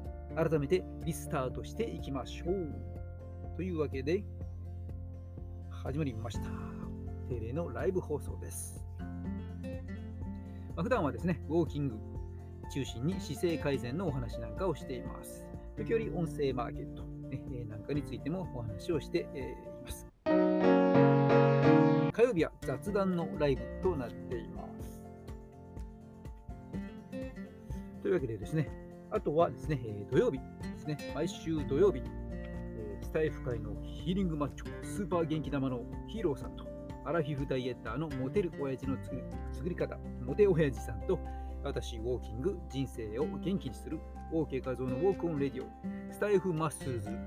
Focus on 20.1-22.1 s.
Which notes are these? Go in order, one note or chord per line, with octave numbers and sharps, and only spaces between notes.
F#3 D#4
F#3 A#3 C#4
C#3 A#3 C#4
C#3 A#3 C#4
D#3 A#3 C#4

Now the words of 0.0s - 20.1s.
改めてリスタートしていきましょう。というわけで、始まりました。定例のライブ放送です。まあ、普段はですね、ウォーキング中心に姿勢改善のお話なんかをしています。時折音声マーケット、ね、なんかについてもお話をしています。